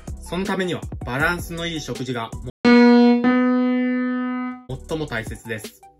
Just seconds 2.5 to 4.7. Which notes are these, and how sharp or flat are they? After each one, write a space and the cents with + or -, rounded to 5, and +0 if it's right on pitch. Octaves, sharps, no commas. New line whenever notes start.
B3 -45
B3 +25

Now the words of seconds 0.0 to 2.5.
そのためには、バランスのいい食事が